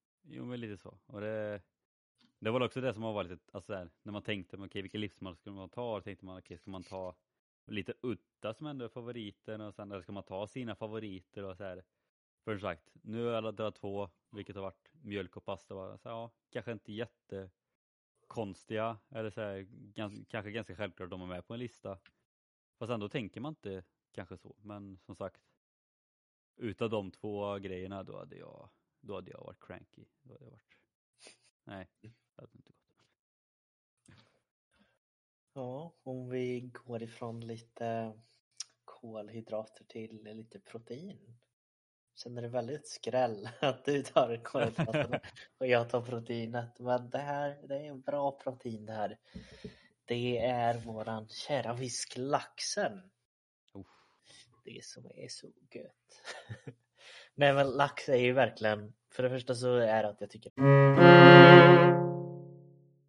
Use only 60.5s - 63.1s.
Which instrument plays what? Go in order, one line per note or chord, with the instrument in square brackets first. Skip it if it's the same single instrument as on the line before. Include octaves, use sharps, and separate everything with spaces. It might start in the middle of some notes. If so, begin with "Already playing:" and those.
[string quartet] C#3
C#3 F3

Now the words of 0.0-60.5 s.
jo men lite så. Och det, det var också det som har varit lite, alltså här, när man tänkte, okej vilka livsmedel ska man ta? Då tänkte man, okej ska man ta lite udda som ändå är favoriten och sen eller ska man ta sina favoriter och så här. För som sagt, nu har alla dragit två, vilket har varit mjölk och pasta. Bara. Så, ja, kanske inte jättekonstiga eller så här, gans, kanske ganska självklart de är med på en lista. Fast ändå tänker man inte kanske så. Men som sagt, utav de två grejerna då hade jag, då hade jag varit cranky. Då hade jag varit... Nej, det hade inte gått. Ja, om vi går ifrån lite kolhydrater till lite protein. Känner det väldigt skräll att du tar kolhydraterna och jag tar proteinet. Men det här, det är bra protein det här. Det är våran kära fisk laxen. Det som är så gött. Nej men lax är ju verkligen, för det första så är det att jag tycker